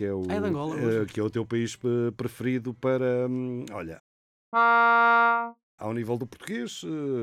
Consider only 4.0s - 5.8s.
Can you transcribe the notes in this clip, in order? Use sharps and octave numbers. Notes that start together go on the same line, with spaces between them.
A#3